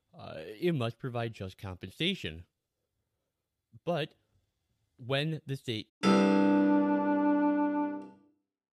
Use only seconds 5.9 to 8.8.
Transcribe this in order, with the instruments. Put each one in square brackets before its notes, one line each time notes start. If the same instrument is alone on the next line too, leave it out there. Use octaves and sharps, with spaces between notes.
[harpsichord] C2 G2 A4 [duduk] D4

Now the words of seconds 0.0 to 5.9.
uh, it must provide just compensation. But when the state